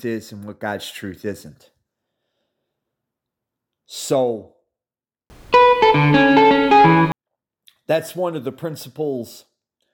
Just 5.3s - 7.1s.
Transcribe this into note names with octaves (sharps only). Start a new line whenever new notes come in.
B4
A4
D3
C#4
A4
C#4
G#4
E3